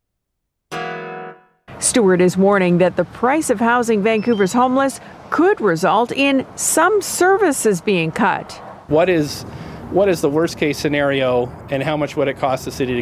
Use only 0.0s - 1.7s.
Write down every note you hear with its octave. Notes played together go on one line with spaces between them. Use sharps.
E3 F#3 G#3 A#3 B3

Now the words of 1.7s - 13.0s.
Stewart is warning that the price of housing Vancouver's homeless could result in some services being cut. What is what is the worst case scenario and how much would it cost the city to